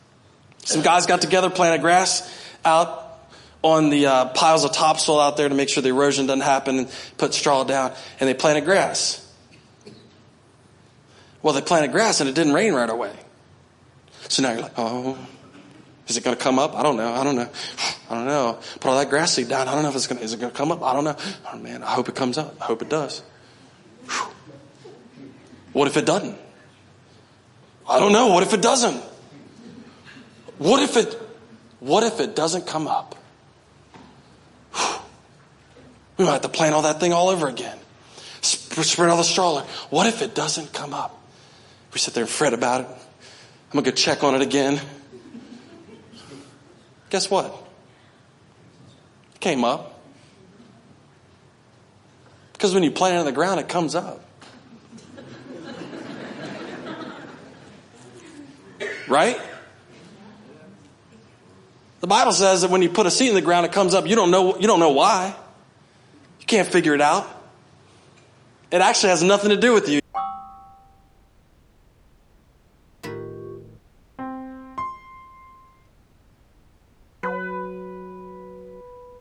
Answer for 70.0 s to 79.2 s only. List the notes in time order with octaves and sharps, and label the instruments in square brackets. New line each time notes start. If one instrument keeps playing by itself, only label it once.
[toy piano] G5 C6 C#6 D#6 E6
[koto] A2 D#3 B4 [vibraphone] F4 G4 C#6
[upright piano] C4
C6
[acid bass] F#3 [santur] B4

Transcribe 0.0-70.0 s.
Some guys got together, planted grass out on the uh, piles of topsoil out there to make sure the erosion doesn't happen and put straw down, and they planted grass. Well, they planted grass and it didn't rain right away. So now you're like, oh, is it going to come up? I don't know. I don't know. I don't know. Put all that grass seed down. I don't know if it's going to, is it going to come up? I don't know. Oh man, I hope it comes up. I hope it does. What if it doesn't? I don't know. What if it doesn't? What if it, what if it doesn't come up? We might have to plant all that thing all over again. Spread all the straw. What if it doesn't come up? We sit there and fret about it. I'm going to go check on it again. Guess what? It came up. Because when you plant it in the ground, it comes up. Right? The Bible says that when you put a seed in the ground, it comes up. You don't know, you don't know why. Can't figure it out. It actually has nothing to do with you.